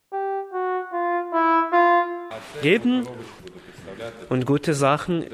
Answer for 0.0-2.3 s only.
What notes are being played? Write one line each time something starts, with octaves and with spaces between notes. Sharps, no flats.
G4
F#4
F4
E4
F4